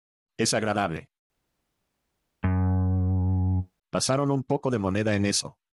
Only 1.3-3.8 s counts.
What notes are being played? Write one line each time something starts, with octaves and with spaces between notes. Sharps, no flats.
F#2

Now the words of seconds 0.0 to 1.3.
Es agradable.